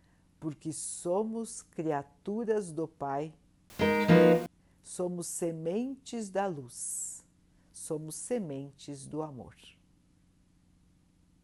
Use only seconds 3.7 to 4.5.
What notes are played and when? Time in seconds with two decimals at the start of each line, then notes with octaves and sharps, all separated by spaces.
3.79 G#3 D#4 A#4
4.08 F3 A#3 D#4 F#4 B4